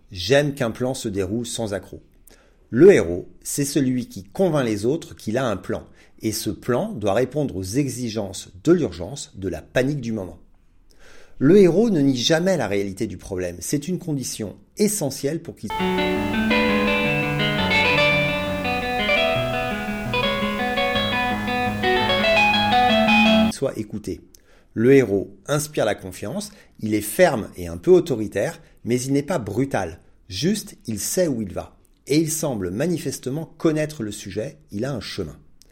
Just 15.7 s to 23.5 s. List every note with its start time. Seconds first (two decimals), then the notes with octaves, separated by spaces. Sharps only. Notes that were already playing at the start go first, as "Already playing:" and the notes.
Already playing: A4
15.80 F#3
15.98 D4
16.16 G#2
16.33 A3
16.50 D4 B4
16.69 G#3
16.87 D4
17.05 D3
17.23 D3
17.39 G#3
17.58 F#2 A4
17.71 D4 A4
17.85 B4
17.93 D3 D5
18.11 F#2
18.28 D4
18.47 F#2
18.65 B3
18.82 B3
18.99 G#3
19.09 D5
19.16 B3 E5
19.35 B2
19.53 B3
19.71 G#3
19.88 G#3
20.06 B2
20.14 B4
20.23 G#3 C#5
20.42 G#3
20.59 B3
20.77 B3 C#5
20.95 G#2 C#5
21.12 B3 B4
21.31 G#2
21.48 B3
21.66 G#2
21.83 B3 F#4
21.96 G#2 A4
22.09 C#5
22.19 G#3 E5
22.37 G#2 G#5
22.54 G#2 G#5
22.72 B3 F#5
22.89 A3 E5
23.07 A3 G#5
23.25 F#2 E5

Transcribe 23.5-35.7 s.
soit écouté. Le héros inspire la confiance, il est ferme et un peu autoritaire, mais il n'est pas brutal, juste il sait où il va. Et il semble manifestement connaître le sujet, il a un chemin.